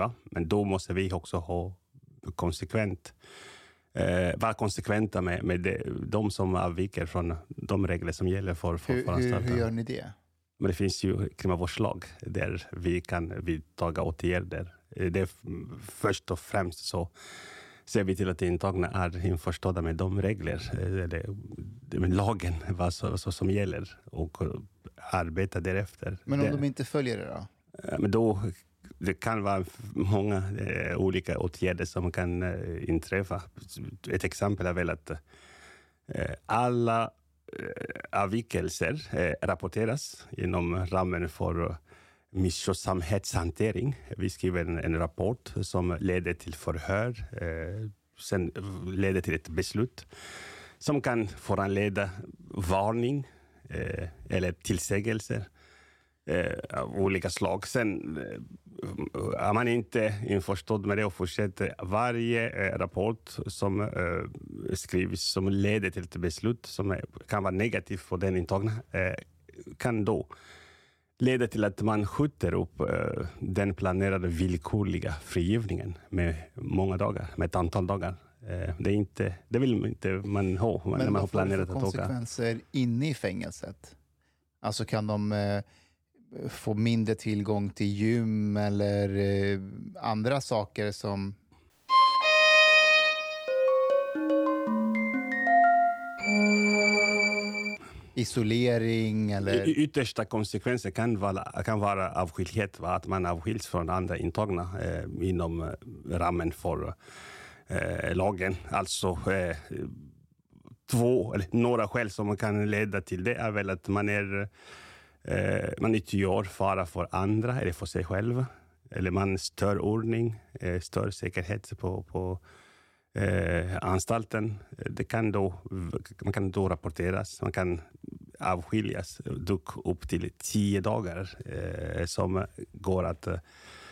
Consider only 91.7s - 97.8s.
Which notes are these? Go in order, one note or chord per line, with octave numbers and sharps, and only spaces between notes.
C6
D#5
C5
C#6
C#5
D#4
C#5
C6
A3
C7
C4
A#6
F5
F6
G#3 D7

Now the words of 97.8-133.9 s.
isolering eller... Y- Yttersta konsekvensen kan vara, kan vara avskildhet, va? att man avskiljs från andra intagna eh, inom eh, ramen för eh, lagen. Alltså eh, två, eller några skäl som kan leda till det är väl att man är eh, man utgör fara för andra eller för sig själv. Eller man stör ordning, eh, stör säkerhet på, på eh, anstalten. Det kan då, man kan då rapporteras, man kan avskiljas dock upp till tio dagar eh, som går att eh,